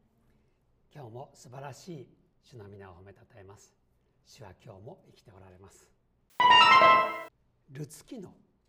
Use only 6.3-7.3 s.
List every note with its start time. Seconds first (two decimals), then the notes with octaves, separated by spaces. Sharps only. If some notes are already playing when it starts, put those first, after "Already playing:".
6.40 B5
6.50 A#5
6.61 E6
6.71 C6
6.81 E5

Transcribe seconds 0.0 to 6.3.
今日も素晴らしい主の皆を褒めたたえます。主は今日も生きておられます。